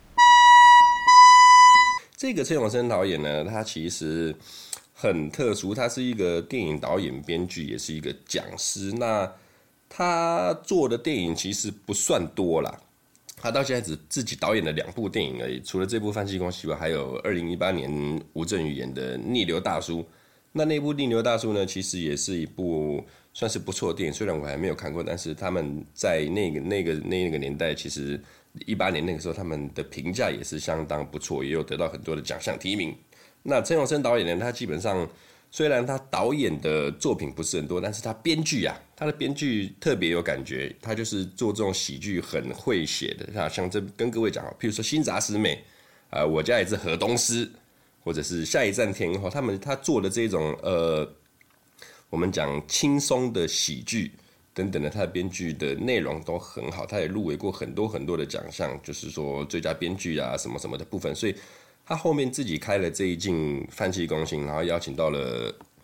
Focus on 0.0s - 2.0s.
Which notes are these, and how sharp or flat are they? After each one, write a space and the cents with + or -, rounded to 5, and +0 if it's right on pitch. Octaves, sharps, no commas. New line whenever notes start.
B5 -30
B5 +15